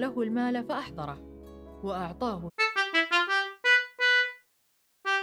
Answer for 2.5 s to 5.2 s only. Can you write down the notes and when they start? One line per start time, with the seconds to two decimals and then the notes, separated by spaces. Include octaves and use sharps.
2.59 A4
2.76 G4
2.94 E4
3.12 F4
3.29 G4
3.65 B4
4.00 B4
5.06 G4